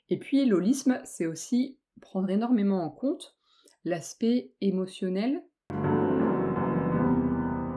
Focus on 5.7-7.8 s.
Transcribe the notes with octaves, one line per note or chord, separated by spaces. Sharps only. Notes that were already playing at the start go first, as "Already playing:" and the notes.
Already playing: G1 G2 D3 F#3 A3
G1 G2 D3 F#3 A3
E3
C4
A3
F#1 F#2 E3 G3
F#3
F#3
F#1 F#2 E3
E3
E2 C3 E3 G3 B3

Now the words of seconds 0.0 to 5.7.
Et puis l'holisme, c'est aussi prendre énormément en compte l'aspect émotionnel,